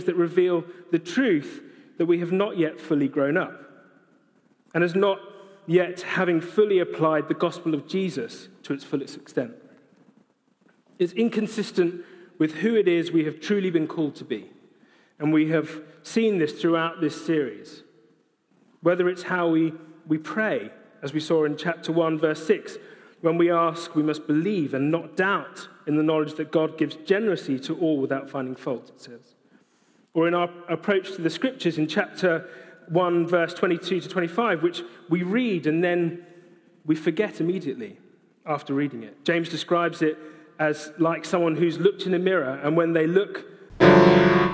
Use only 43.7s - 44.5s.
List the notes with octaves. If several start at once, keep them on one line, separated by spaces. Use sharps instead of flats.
G2 D3 F3 F#3 E4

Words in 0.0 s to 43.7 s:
that reveal the truth that we have not yet fully grown up and has not yet having fully applied the gospel of Jesus to its fullest extent. It's inconsistent with who it is we have truly been called to be. And we have seen this throughout this series. Whether it's how we, we pray, as we saw in chapter 1, verse 6, when we ask, we must believe and not doubt in the knowledge that God gives generously to all without finding fault, it says. Or in our approach to the scriptures in chapter 1, verse 22 to 25, which we read and then we forget immediately after reading it. James describes it as like someone who's looked in a mirror, and when they look,